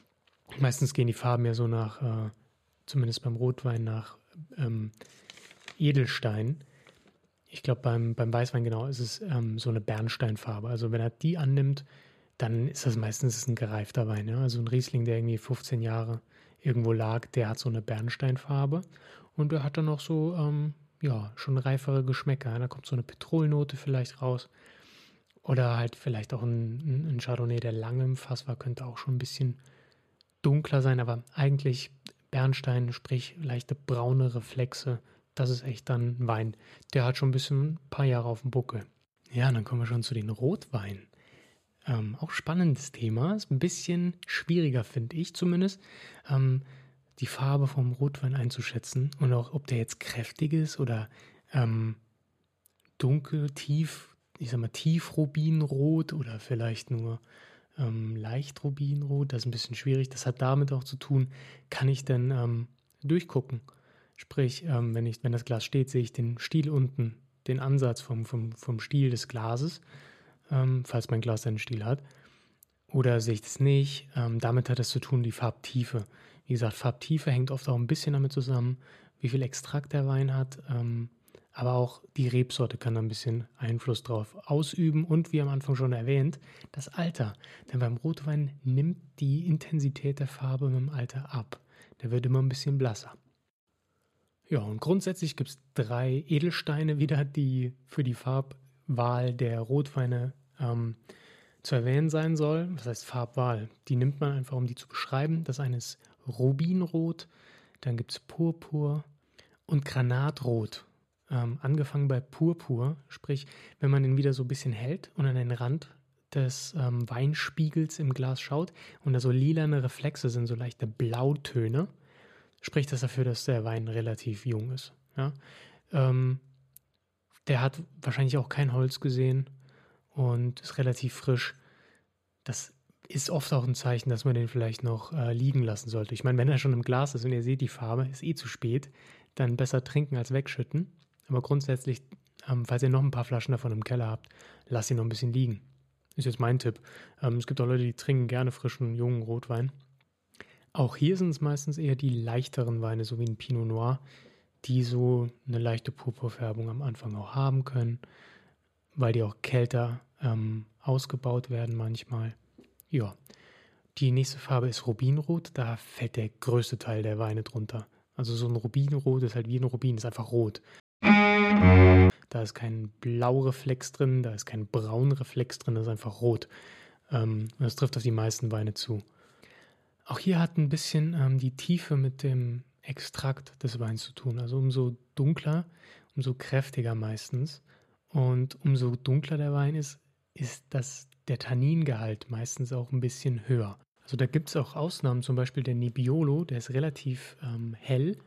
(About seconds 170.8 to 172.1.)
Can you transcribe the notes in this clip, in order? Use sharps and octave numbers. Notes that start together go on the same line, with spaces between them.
G#3
F#2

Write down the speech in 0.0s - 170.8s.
Meistens gehen die Farben ja so nach, äh, zumindest beim Rotwein, nach ähm, Edelstein. Ich glaube, beim, beim Weißwein genau ist es ähm, so eine Bernsteinfarbe. Also wenn er die annimmt, dann ist das meistens ein gereifter Wein. Ja? Also ein Riesling, der irgendwie 15 Jahre irgendwo lag, der hat so eine Bernsteinfarbe und der hat dann auch so, ähm, ja, schon reifere Geschmäcker. Da kommt so eine Petrolnote vielleicht raus. Oder halt vielleicht auch ein, ein Chardonnay, der lange im Fass war, könnte auch schon ein bisschen dunkler sein, aber eigentlich Bernstein, sprich leichte braune Reflexe, das ist echt dann ein Wein. Der hat schon ein bisschen ein paar Jahre auf dem Buckel. Ja, dann kommen wir schon zu den Rotweinen. Ähm, auch spannendes Thema, ist ein bisschen schwieriger, finde ich zumindest, ähm, die Farbe vom Rotwein einzuschätzen und auch, ob der jetzt kräftig ist oder ähm, dunkel, tief, ich sag mal tiefrubinrot oder vielleicht nur ähm, leicht. Das ist ein bisschen schwierig. Das hat damit auch zu tun, kann ich denn ähm, durchgucken. Sprich, ähm, wenn, ich, wenn das Glas steht, sehe ich den Stiel unten, den Ansatz vom, vom, vom Stiel des Glases, ähm, falls mein Glas einen Stiel hat. Oder sehe ich das nicht? Ähm, damit hat es zu tun, die Farbtiefe. Wie gesagt, Farbtiefe hängt oft auch ein bisschen damit zusammen, wie viel Extrakt der Wein hat. Aber auch die Rebsorte kann da ein bisschen Einfluss drauf ausüben und wie am Anfang schon erwähnt, das Alter. Denn beim Rotwein nimmt die Intensität der Farbe mit dem Alter ab. Der wird immer ein bisschen blasser. Ja, und grundsätzlich gibt es drei Edelsteine wieder, die für die Farbwahl der Rotweine ähm, zu erwähnen sein soll. Was heißt Farbwahl? Die nimmt man einfach, um die zu beschreiben. Das eine ist Rubinrot, dann gibt es Purpur und Granatrot. Ähm, angefangen bei Purpur, sprich, wenn man den wieder so ein bisschen hält und an den Rand des ähm, Weinspiegels im Glas schaut und da so lilane Reflexe sind, so leichte Blautöne, spricht das dafür, dass der Wein relativ jung ist. Ja? Ähm, der hat wahrscheinlich auch kein Holz gesehen und ist relativ frisch. Das ist oft auch ein Zeichen, dass man den vielleicht noch äh, liegen lassen sollte. Ich meine, wenn er schon im Glas ist und ihr seht die Farbe, ist eh zu spät, dann besser trinken als wegschütten. Aber grundsätzlich, ähm, falls ihr noch ein paar Flaschen davon im Keller habt, lasst ihn noch ein bisschen liegen. Ist jetzt mein Tipp. Ähm, es gibt auch Leute, die trinken gerne frischen, jungen Rotwein. Auch hier sind es meistens eher die leichteren Weine, so wie ein Pinot Noir, die so eine leichte Purpurfärbung am Anfang auch haben können, weil die auch kälter ähm, ausgebaut werden manchmal. Ja, die nächste Farbe ist Rubinrot, da fällt der größte Teil der Weine drunter. Also so ein Rubinrot ist halt wie ein Rubin, ist einfach rot.